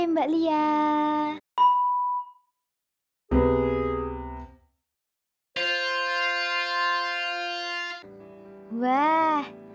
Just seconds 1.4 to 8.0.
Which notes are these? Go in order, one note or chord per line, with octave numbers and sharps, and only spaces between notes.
B5
C#2 C3 B3 G#4
F4 C5